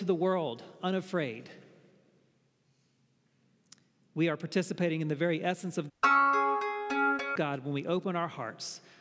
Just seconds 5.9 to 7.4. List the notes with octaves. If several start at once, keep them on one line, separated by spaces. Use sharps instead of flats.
C#4 C#6 E6
G#4
G#4
C#4
C#4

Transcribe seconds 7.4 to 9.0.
God when we open our hearts